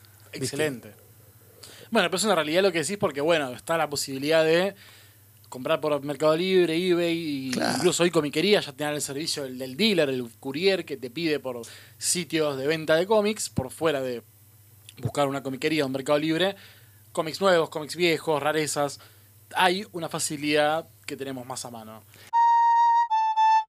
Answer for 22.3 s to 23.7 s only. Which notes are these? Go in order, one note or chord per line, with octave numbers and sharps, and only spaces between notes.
A#5
A5
A5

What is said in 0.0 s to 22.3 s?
Excelente. Bueno, pero es una realidad lo que decís porque, bueno, está la posibilidad de comprar por Mercado Libre, eBay, Claro. incluso hoy comiquería ya tener el servicio del, del dealer, el courier que te pide por sitios de venta de cómics, por fuera de buscar una comiquería o un Mercado Libre, cómics nuevos, cómics viejos, rarezas. Hay una facilidad que tenemos más a mano.